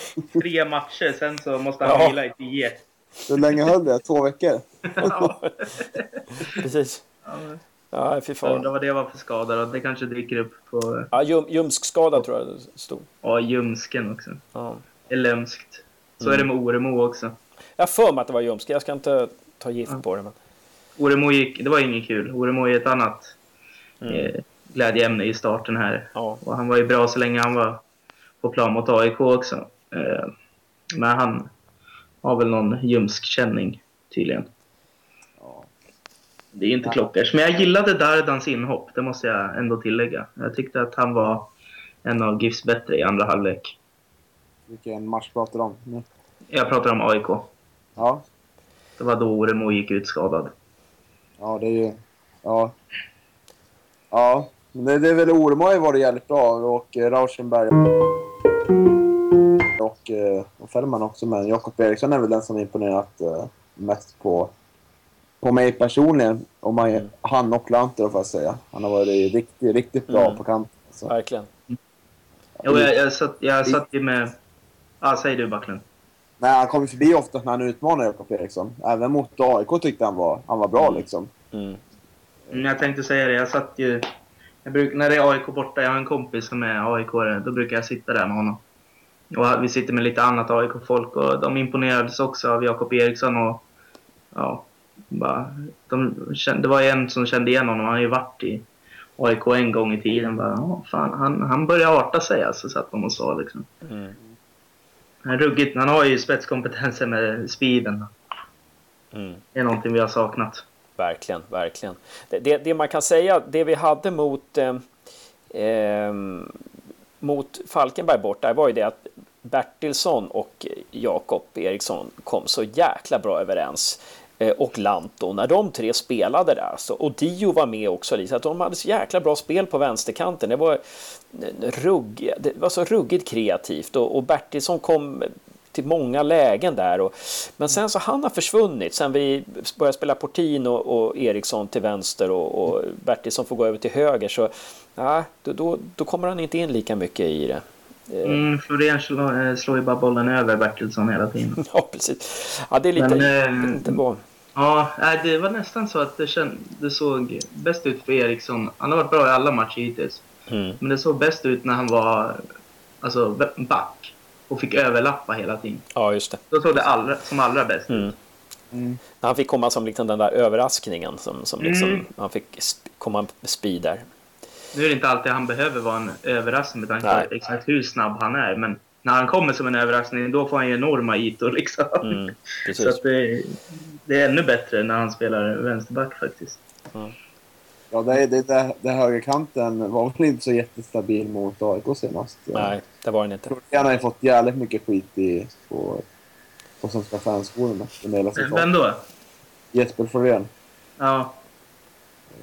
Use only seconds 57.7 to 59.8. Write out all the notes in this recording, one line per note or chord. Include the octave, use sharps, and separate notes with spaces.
D#3
B4
C6
A#4
F#3
F4
F3
C7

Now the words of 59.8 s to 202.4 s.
och, eh, och Fällman också. Men Jakob Eriksson är väl den som imponerat eh, mest på, på mig personligen. Om man, Mm. Han och Lanter får jag säga. Han har varit riktigt, riktigt bra Mm. på kanten. Så. Verkligen. Jo, jag, jag, satt, jag satt ju med... Ja, säg du Backlund. Men han kommer förbi ofta när han utmanar Jakob Eriksson. Även mot AIK tyckte han var, han var bra liksom. Mm. Jag tänkte säga det. Jag satt ju... Jag bruk, när det är AIK borta, jag har en kompis som är aik då brukar jag sitta där med honom. Och vi sitter med lite annat AIK-folk och de imponerades också av Jakob Eriksson och... Ja, bara... De, kände- det var en som kände igen honom. Han har ju varit i AIK en gång i tiden. Bara, "Ja, fan, han, han börjar arta sig alltså, satt de och sa liksom. Mm. Han, ruggigt, han har ju spetskompetensen med speeden. Mm. Det är någonting vi har saknat. Verkligen, verkligen. Det, det, det man kan säga, det vi hade mot, eh, eh, mot Falkenberg bort där var ju det att Bertilsson och Jakob Eriksson kom så jäkla bra överens. Eh, och Lanto, när de tre spelade där så, och Dio var med också, så att de hade så jäkla bra spel på vänsterkanten. Det var, eh, rugg, det var så ruggigt kreativt och, och Bertilsson kom till många lägen där. Och, men sen så han har försvunnit sen vi började spela Portin och, Eriksson till vänster och, och Bertilsson får gå över till höger. Så ja, då, då, då kommer han inte in lika mycket i det. Eh, Mm, Florén slår, eh, slår ju bara bollen över Bertilsson hela tiden. Ja, precis. Ja, det är lite... Men, eh, inte vad. Ja, det var nästan så att det, känd, det såg bäst ut för Eriksson. Han har varit bra i alla matcher hittills. Mm. Men det såg bäst ut när han var alltså, back och fick överlappa hela tiden. Ja, just det. Då såg det allra, som allra bäst. Mm. Mm. Han fick komma som liksom den där överraskningen som, som liksom, Mm. han fick sp- komma med speed där. Nu är det inte alltid han behöver vara en överraskning med tanke på exakt hur snabb han är. Men när han kommer som en överraskning, då får han ju enorma ytor liksom. Mm, Så det, det är ännu bättre när han spelar vänsterback faktiskt. Ja, det, det, det, det högerkanten var väl inte så jättestabil mot AIK senast. Nej, det var den inte. Han har ju fått jävligt mycket skit i, på, på Svenska hela Vem då? Jesper Florén. Ja.